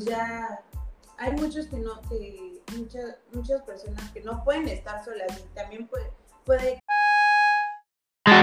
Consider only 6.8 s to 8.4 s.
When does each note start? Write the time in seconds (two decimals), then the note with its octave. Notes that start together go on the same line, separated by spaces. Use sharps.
6.89 G#5
8.27 G#3 F#4 A5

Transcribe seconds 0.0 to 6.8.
ya hay muchos que no, que muchas, muchas personas que no pueden estar solas y también puede, puede